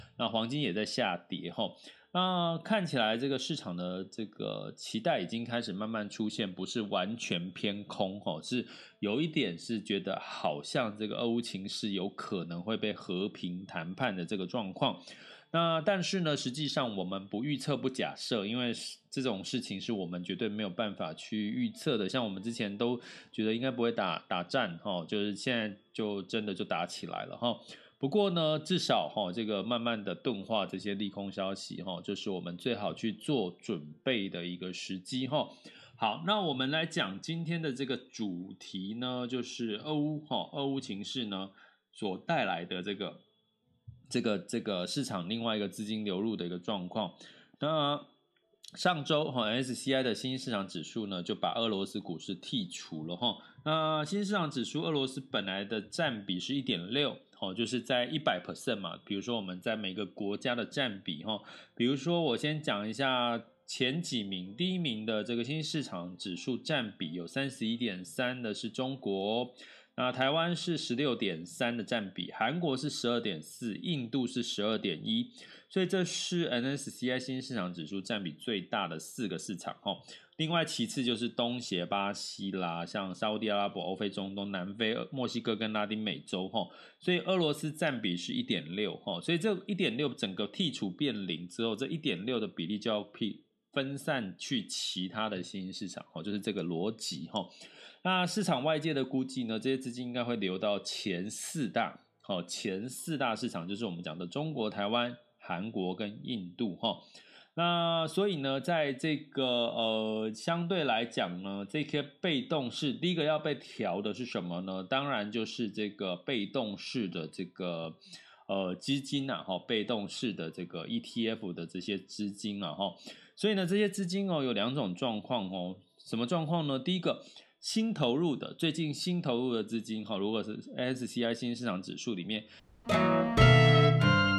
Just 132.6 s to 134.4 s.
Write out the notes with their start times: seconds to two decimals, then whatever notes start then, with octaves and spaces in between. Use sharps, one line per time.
132.89 E3 F#3 A#3 D#5
133.37 B2 D3 D#3 E5 F5
134.01 G2 C5 F6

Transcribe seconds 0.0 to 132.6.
那黄金也在下跌哈。那看起来这个市场的这个期待已经开始慢慢出现，不是完全偏空哈，是有一点是觉得好像这个俄乌情势有可能会被和平谈判的这个状况。那但是呢，实际上我们不预测不假设，因为这种事情是我们绝对没有办法去预测的。像我们之前都觉得应该不会打打战哈，就是现在就真的就打起来了哈。不过呢，至少哈，这个慢慢的钝化这些利空消息哈，就是我们最好去做准备的一个时机哈。好，那我们来讲今天的这个主题呢，就是俄乌哈，俄乌情势呢所带来的这个这个这个市场另外一个资金流入的一个状况。那 上周哈 S C I 的新兴市场指数呢就把俄罗斯股市剔除了哈。那新兴市场指数俄罗斯本来的占比是一点六。哦，就是在一百 percent 嘛，比如说我们在每个国家的占比哈，比如说我先讲一下前几名，第一名的这个新兴市场指数占比有三十一点三的是中国。那台湾是十六点三的占比，韩国是十二点四，印度是十二点一，所以这是 NSCI 新市场指数占比最大的四个市场哈。另外其次就是东协、巴西啦，像沙乌地阿拉伯、欧非、中东、南非、墨西哥跟拉丁美洲哈。所以俄罗斯占比是一点六哈，所以这一点六整个剔除变零之后，这一点六的比例就要分散去其他的新兴市场，哦，就是这个逻辑哈。那市场外界的估计呢，这些资金应该会流到前四大，前四大市场就是我们讲的中国、台湾、韩国跟印度哈。那所以呢，在这个呃相对来讲呢，这些被动式第一个要被调的是什么呢？当然就是这个被动式的这个 呃基金啊，哈，被动式的这个 ETF 的这些资金啊，哈。所以呢，这些资金哦有两种状况哦，什么状况呢？第一个。新投入的最近新投入的资金哈，如果是 MSCI 新市场指数里面